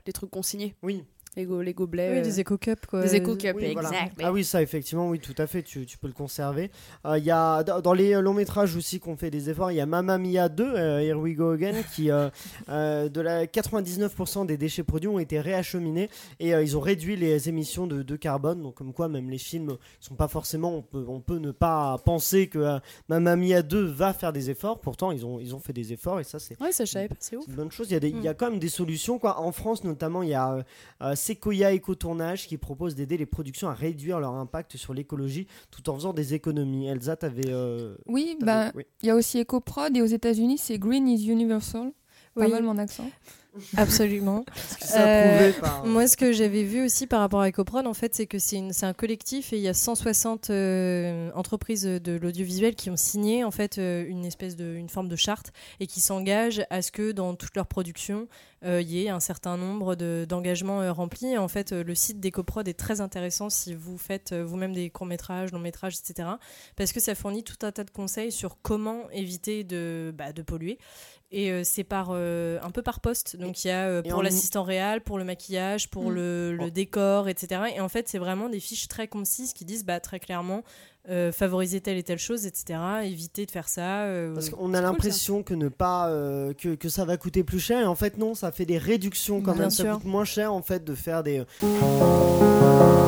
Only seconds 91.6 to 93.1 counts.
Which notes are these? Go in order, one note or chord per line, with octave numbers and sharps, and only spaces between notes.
G#3
C#3
F2
F2
G#3
C#3
F2